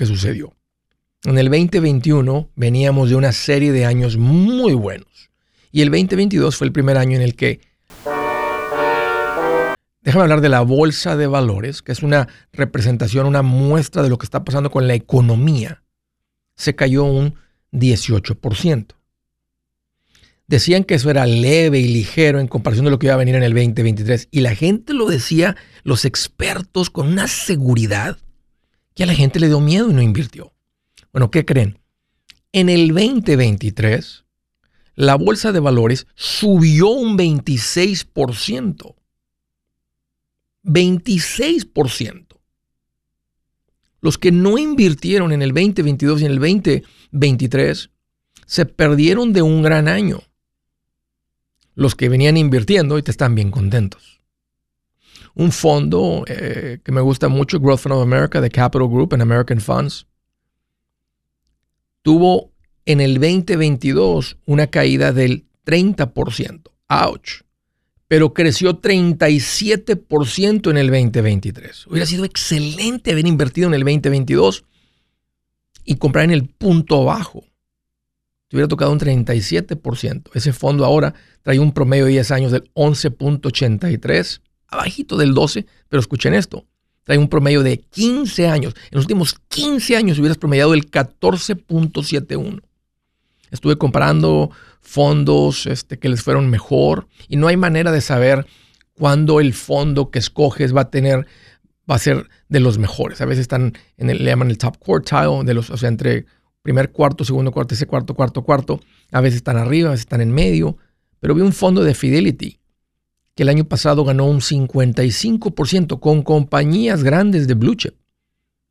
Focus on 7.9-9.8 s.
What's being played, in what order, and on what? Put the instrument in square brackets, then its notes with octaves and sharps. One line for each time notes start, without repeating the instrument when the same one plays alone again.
[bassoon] D3 [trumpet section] B3 D#4 F#4 A#4 D5
[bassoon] D3 [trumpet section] C#4 F#4 A#4 D5
[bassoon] E3 [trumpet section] C4 D#4 G4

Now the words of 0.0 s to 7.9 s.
que sucedió. En el 2021 veníamos de una serie de años muy buenos. Y el 2022 fue el primer año en el que,